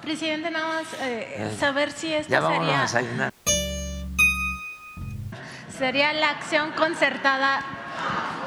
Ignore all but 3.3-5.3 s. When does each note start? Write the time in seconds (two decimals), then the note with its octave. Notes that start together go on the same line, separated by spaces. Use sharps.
3.47 C#2 F#3 D5
4.19 D#6
4.97 F1 G#2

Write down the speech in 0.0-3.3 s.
Presidente, nada más eh, eh, saber si esta sería,